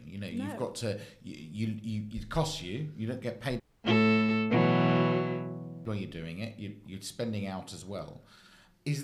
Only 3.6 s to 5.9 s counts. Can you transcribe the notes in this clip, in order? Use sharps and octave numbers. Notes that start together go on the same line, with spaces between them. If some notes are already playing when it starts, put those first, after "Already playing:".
A2 A4
B2 E3 F#3